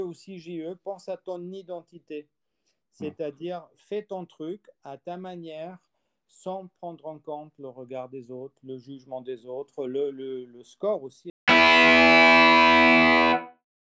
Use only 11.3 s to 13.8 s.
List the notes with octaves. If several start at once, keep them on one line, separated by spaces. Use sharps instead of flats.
B3 E4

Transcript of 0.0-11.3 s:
aussi JE, pense à ton identité. C'est-à-dire, fais ton truc à ta manière, sans prendre en compte le regard des autres, le jugement des autres. Le, score aussi